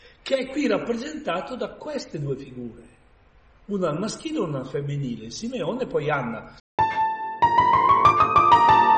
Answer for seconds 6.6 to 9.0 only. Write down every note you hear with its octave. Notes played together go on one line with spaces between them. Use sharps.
A5
A#5
B5
C6
C#6
D6
D#6
D6
A#5
A5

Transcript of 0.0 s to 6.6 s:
che è qui rappresentato da queste due figure una al maschile e una al femminile, Simeone e poi Anna.